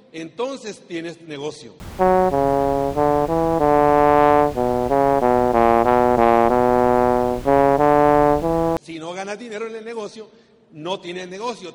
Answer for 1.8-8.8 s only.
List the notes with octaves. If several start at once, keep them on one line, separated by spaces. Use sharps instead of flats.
F#3
C#3
D3
E3
D3
B2
C#3
B2
A#2
B2
A#2
B2
C#3
D3
E3